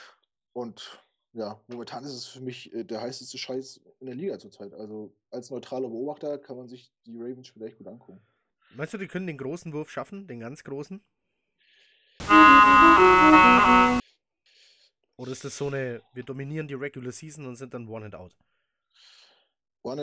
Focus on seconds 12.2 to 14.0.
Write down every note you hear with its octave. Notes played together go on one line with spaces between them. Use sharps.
G#3 D#4
C#4
G#3 C#4
E4
F#3 F#4
D#4
F#3
B3
G#3
F#3 B3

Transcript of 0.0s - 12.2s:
Und ja, momentan ist es für mich äh, der heißeste Scheiß in der Liga zurzeit. Also als neutraler Beobachter kann man sich die Ravens vielleicht gut angucken. Meinst du, die können den großen Wurf schaffen, den ganz großen?